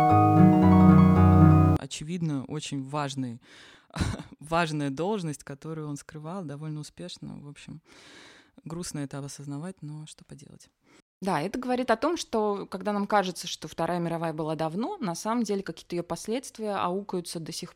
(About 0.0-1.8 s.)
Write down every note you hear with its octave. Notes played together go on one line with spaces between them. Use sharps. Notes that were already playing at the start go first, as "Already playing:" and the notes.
Already playing: D#3 D#5 F#5 C#6
G#2 D#6
D#3 F#3
A#5
F#2 B5
C#6
D#6
D#3 F#3
C#6
F#2 D#6
D#6
D#3 F#3
D#6